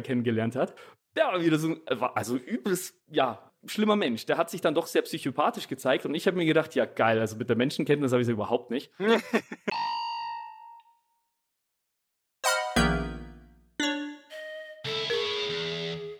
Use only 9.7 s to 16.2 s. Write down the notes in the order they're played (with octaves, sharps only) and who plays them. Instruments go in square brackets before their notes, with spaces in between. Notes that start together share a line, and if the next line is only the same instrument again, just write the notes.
[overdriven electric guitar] A5 A#5
[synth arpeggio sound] C5 D#5 F#5 B5 F6
A#1 D#3 A#3 B3 E5 G6
D4 C#5
[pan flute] D#5
[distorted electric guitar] C#2 E4 [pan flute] A4
[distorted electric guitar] E4 C#5 [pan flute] G#4 [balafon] A#4
[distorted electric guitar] E2